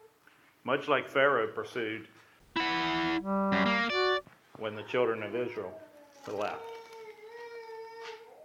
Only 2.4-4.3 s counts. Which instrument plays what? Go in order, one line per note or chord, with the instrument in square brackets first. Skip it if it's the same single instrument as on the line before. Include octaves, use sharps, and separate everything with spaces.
[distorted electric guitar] E4 F#5
[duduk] G3
[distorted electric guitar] F#2
A#3
[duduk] F#4 [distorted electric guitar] D5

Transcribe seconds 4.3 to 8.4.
when the children of Israel left.